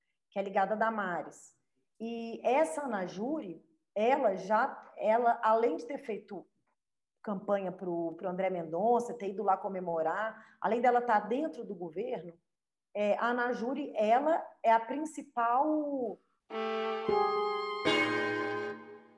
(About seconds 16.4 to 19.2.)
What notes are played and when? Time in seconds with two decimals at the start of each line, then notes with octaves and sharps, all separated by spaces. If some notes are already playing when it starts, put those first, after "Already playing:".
16.51 A3 G4
17.09 G4 G#4 C6
17.85 A2 D#4 G#4 B4